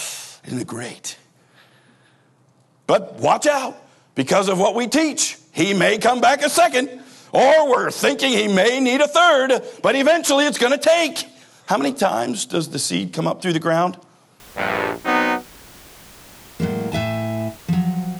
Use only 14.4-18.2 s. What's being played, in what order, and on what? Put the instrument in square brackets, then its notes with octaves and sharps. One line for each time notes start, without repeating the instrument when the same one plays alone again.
[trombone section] A#1 G2
F#3 B3 C4 D#4
[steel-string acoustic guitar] A2 F#3 G#3 A#3
A2 E5 G#5 A5
F3 F#3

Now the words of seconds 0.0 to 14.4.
Isn't it great? But watch out because of what we teach. He may come back a second. Or we're thinking he may need a third, but eventually it's going to take. How many times does the seed come up through the ground?